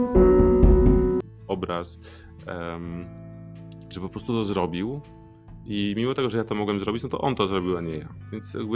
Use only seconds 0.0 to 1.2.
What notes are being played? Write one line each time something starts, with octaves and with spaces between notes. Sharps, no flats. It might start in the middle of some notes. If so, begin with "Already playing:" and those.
Already playing: B3
F#3 D4
A#3
F#3 B3
C4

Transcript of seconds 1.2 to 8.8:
obraz, yy, że po prostu to zrobił i mimo tego, że ja to mogłem zrobić, no to on to zrobił, a nie ja. Więc